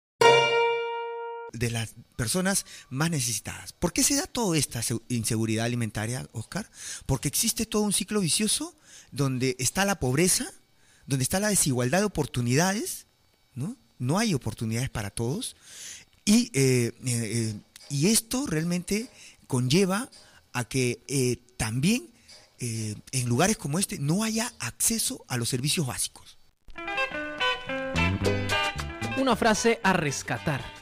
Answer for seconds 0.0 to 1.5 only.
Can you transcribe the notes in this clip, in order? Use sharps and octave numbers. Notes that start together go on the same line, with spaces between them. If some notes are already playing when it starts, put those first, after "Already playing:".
A#4 F5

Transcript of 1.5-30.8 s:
las personas más necesitadas. ¿Por qué se da toda esta inseguridad alimentaria, Oscar? Porque existe todo un ciclo vicioso donde está la pobreza, donde está la desigualdad de oportunidades, ¿no? No hay oportunidades para todos. Y, eh, eh, y esto realmente conlleva a que también en lugares como este no haya acceso a los servicios básicos. Una frase a rescatar